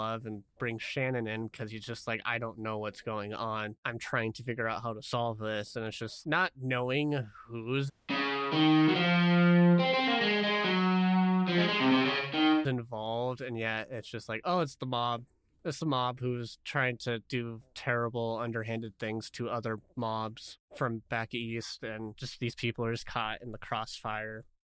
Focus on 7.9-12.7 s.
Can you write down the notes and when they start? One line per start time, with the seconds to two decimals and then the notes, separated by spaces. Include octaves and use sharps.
8.10 C#3
8.52 D#3
8.88 F#3
8.95 F3
9.79 C4
9.94 C4
10.08 A#3
10.21 G#3
10.44 G#3
10.64 F#3
11.49 F3
11.59 G#3
11.69 G#3
11.81 C3
11.92 C3
12.05 C#3
12.33 D#3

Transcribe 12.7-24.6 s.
involved and yet it's just like oh it's the mob it's a mob who's trying to do terrible, underhanded things to other mobs from back east, and just these people are just caught in the crossfire.